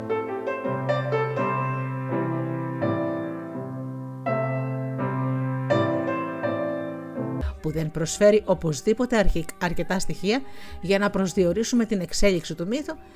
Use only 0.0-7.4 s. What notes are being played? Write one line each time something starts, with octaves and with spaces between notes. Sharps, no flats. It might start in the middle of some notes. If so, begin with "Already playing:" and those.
Already playing: A2 A3 C4
A4
G4
C5
C3 G3 C4 C5
D5
A4
C3 G3 C4 C5
C3 E3 G3 C4
A2 E3 G3 C4 D5
C3 G3 C4
C3 A3 C4 E5
C3 G3 C4
A2 E3 G3 C4 D5
C5
A2 E3 C4 D5
C3 E3 A3 C4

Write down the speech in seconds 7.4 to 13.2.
που δεν προσφέρει οπωσδήποτε αρκετά στοιχεία για να προσδιορίσουμε την εξέλιξη του μύθου